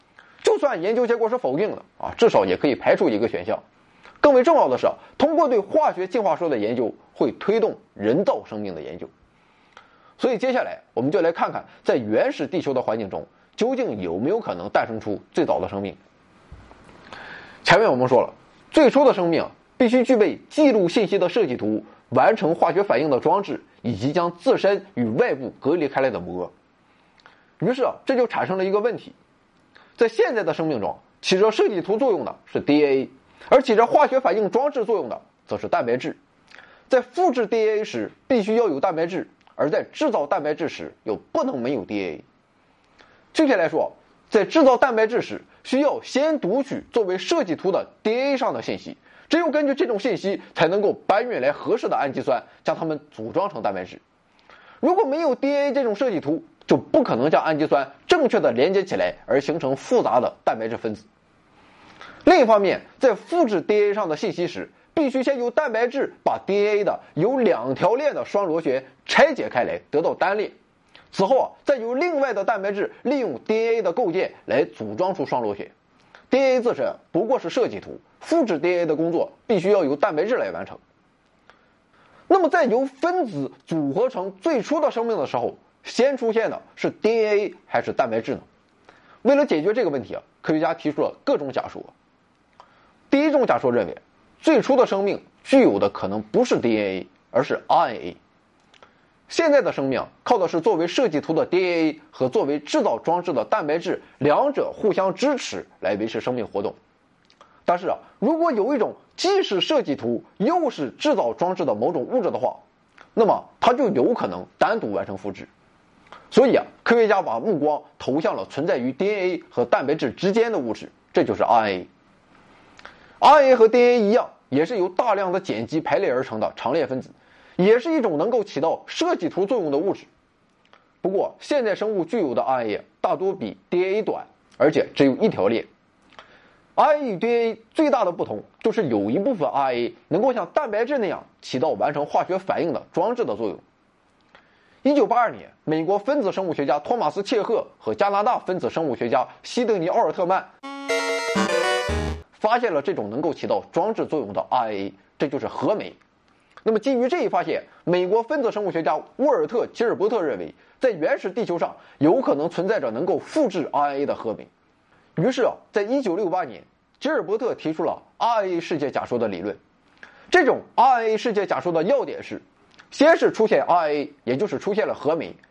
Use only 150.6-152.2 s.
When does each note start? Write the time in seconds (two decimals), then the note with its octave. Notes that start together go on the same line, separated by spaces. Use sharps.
150.63 C#4
150.89 A#4 E5 C7
151.36 A2 G3
151.49 F3 B4 D5
151.63 F#4
151.89 D#2 G#3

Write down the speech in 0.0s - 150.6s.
就算研究结果是否定的啊，至少也可以排除一个选项。更为重要的是，通过对化学进化说的研究，会推动人造生命的研究。所以，接下来我们就来看看，在原始地球的环境中，究竟有没有可能诞生出最早的生命。前面我们说了，最初的生命必须具备记录信息的设计图、完成化学反应的装置，以及将自身与外部隔离开来的膜。于是啊，这就产生了一个问题：在现在的生命中，起着设计图作用的是 DNA。而起着化学反应装置作用的，则是蛋白质。在复制 DNA 时，必须要有蛋白质；而在制造蛋白质时，又不能没有 DNA。具体来说，在制造蛋白质时，需要先读取作为设计图的 DNA 上的信息，只有根据这种信息，才能够搬运来合适的氨基酸，将它们组装成蛋白质。如果没有 DNA 这种设计图，就不可能将氨基酸正确的连接起来，而形成复杂的蛋白质分子。另一方面，在复制 DNA 上的信息时，必须先由蛋白质把 DNA 的由两条链的双螺旋拆解开来，得到单链。此后啊，再由另外的蛋白质利用 DNA 的构建来组装出双螺旋。DNA 自身不过是设计图，复制 DNA 的工作必须要由蛋白质来完成。那么，在由分子组合成最初的生命的时候，先出现的是 DNA 还是蛋白质呢？为了解决这个问题啊，科学家提出了各种假说。第一种假说认为，最初的生命具有的可能不是 DNA，而是 RNA。现在的生命靠的是作为设计图的 DNA 和作为制造装置的蛋白质两者互相支持来维持生命活动。但是啊，如果有一种既是设计图又是制造装置的某种物质的话，那么它就有可能单独完成复制。所以啊，科学家把目光投向了存在于 DNA 和蛋白质之间的物质，这就是 RNA。RNA 和 DNA 一样，也是由大量的碱基排列而成的长链分子，也是一种能够起到设计图作用的物质。不过，现代生物具有的 RNA 大多比 DNA 短，而且只有一条链。RNA 与 DNA 最大的不同就是有一部分 RNA 能够像蛋白质那样起到完成化学反应的装置的作用。1982年，美国分子生物学家托马斯·切赫和加拿大分子生物学家西德尼·奥尔特曼。